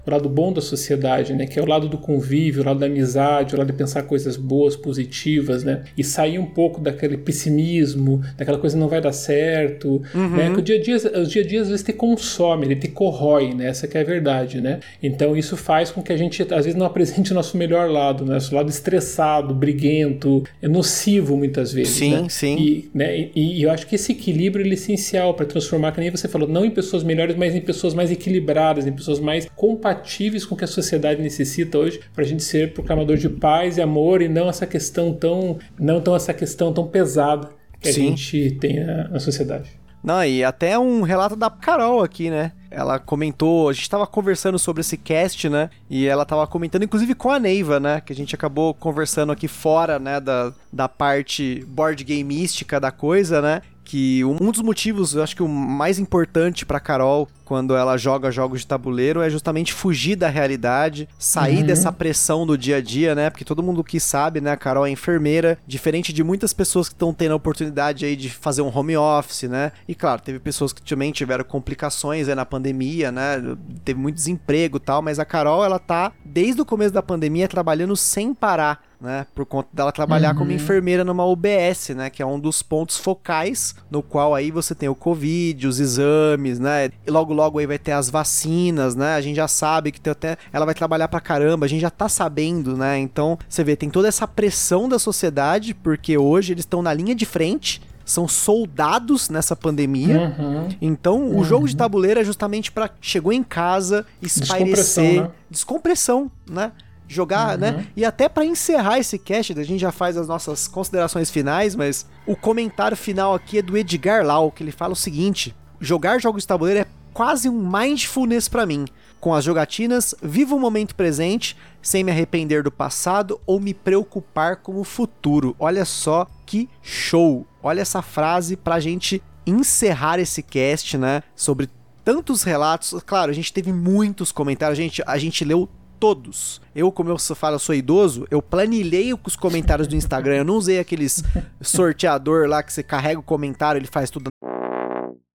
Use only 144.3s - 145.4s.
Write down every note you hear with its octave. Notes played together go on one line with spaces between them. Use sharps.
B1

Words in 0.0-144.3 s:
O lado bom da sociedade, né? Que é o lado do convívio, o lado da amizade, o lado de pensar coisas boas, positivas, né? E sair um pouco daquele pessimismo, daquela coisa não vai dar certo, uhum. né? Que o dia a dia, os dia a dia às vezes te consome consome, ele te corrói, né? Essa que é a verdade, né? Então isso faz com que a gente às vezes não apresente o nosso melhor lado, né? Nosso lado estressado, briguento, é nocivo muitas vezes. Sim, né? sim. E, né? E, e, eu acho que esse equilíbrio é essencial para transformar, que nem você falou, não em pessoas melhores, mas em pessoas mais equilibradas, em pessoas mais compatíveis com o que a sociedade necessita hoje para a gente ser proclamador de paz e amor e não essa questão tão, não tão essa questão tão pesada que Sim. a gente tem na, na sociedade. Não, e até um relato da Carol aqui, né? Ela comentou, a gente tava conversando sobre esse cast, né? E ela tava comentando, inclusive, com a Neiva, né? Que a gente acabou conversando aqui fora, né? Da, da parte board gameística da coisa, né? que um dos motivos, eu acho que o mais importante para Carol quando ela joga jogos de tabuleiro é justamente fugir da realidade, sair uhum. dessa pressão do dia a dia, né? Porque todo mundo que sabe, né, a Carol é enfermeira, diferente de muitas pessoas que estão tendo a oportunidade aí de fazer um home office, né? E claro, teve pessoas que também tiveram complicações aí na pandemia, né? Teve muito desemprego e tal, mas a Carol, ela tá desde o começo da pandemia trabalhando sem parar né? Por conta dela trabalhar uhum. como enfermeira numa UBS, né? Que é um dos pontos focais no qual aí você tem o Covid, os exames, né? E logo logo aí vai ter as vacinas, né? A gente já sabe que tem até ela vai trabalhar pra caramba, a gente já tá sabendo, né? Então, você vê, tem toda essa pressão da sociedade, porque hoje eles estão na linha de frente, são soldados nessa pandemia. Uhum. Então, uhum. o jogo de tabuleiro é justamente para chegou em casa, espairecer, descompressão, né? descompressão, né? jogar, uhum. né? E até para encerrar esse cast, a gente já faz as nossas considerações finais, mas o comentário final aqui é do Edgar Lau, que ele fala o seguinte: jogar jogos de tabuleiro é quase um mindfulness para mim. Com as jogatinas, vivo o momento presente, sem me arrepender do passado ou me preocupar com o futuro. Olha só que show! Olha essa frase pra gente encerrar esse cast, né? Sobre tantos relatos. Claro, a gente teve muitos comentários, a gente, a gente leu todos. Eu, como eu falo, eu sou idoso, eu planilhei os comentários do Instagram. Eu não usei aqueles sorteador lá que você carrega o comentário, ele faz tudo.